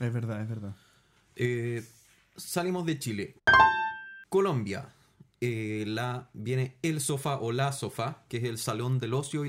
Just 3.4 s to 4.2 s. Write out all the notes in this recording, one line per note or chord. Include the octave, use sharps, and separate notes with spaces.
G6
C6
A5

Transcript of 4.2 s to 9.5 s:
Colombia. Eh, la, viene el sofá o la sofá, que es el salón del ocio y